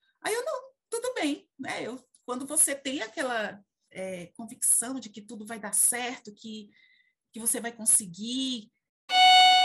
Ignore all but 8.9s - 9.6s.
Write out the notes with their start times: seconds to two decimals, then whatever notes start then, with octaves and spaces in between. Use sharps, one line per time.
9.12 F#5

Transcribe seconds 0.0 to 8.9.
Aí eu, não, tudo bem, né? Eu, quando você tem aquela é, convicção de que tudo vai dar certo, que, que você vai conseguir,